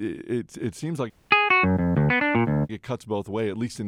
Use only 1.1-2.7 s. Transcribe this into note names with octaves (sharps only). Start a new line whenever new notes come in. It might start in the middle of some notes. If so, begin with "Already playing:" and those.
G#4
F#4
F#2
F2
D2
B3
D4
A#2
D2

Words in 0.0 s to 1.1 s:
it it it seems like